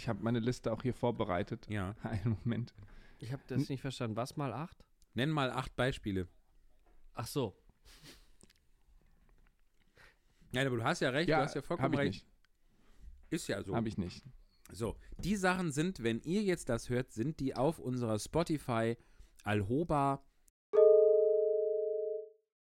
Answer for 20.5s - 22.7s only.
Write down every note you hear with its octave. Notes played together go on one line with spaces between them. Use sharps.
G#4 A4 D#5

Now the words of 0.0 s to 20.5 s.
Ich habe meine Liste auch hier vorbereitet. Ja. Einen Moment. Ich habe das nicht verstanden. Was mal acht? Nenn mal acht Beispiele. Ach so. Ja, aber du hast ja recht, du hast ja vollkommen hab ich recht. Ist ja so. nicht. Habe ich nicht. So, die Sachen sind, wenn ihr jetzt das hört, sind die auf unserer Spotify Alhoba